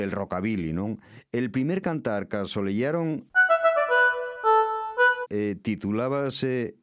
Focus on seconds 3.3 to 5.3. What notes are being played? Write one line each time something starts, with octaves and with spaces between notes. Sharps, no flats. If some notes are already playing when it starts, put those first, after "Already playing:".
F#5
E5
E5
D5
B4
A4
B4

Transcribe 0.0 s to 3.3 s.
del rockabilly, ¿no? El primer cantar que solellaron